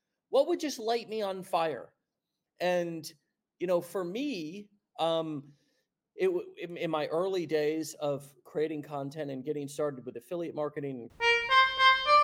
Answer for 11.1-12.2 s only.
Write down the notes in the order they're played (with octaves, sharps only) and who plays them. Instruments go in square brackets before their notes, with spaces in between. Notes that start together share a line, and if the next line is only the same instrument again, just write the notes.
[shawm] A#4
C5
C5
D5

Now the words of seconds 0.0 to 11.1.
What would just light me on fire? And you know for me um it in, in my early days of creating content and getting started with affiliate marketing and